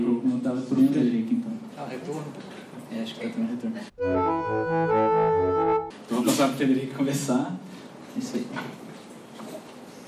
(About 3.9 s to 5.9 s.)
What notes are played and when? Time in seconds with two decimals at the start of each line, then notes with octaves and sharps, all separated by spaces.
4.00 F#2 B4
4.14 A4
4.22 E3
4.27 B4
4.44 A2
4.66 E3
4.88 A2 A4
5.11 E3
5.32 F#2
5.54 E3
5.66 A4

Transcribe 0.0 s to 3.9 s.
para o Frederico, então. Ah, retorno? É, acho que está tendo retorno.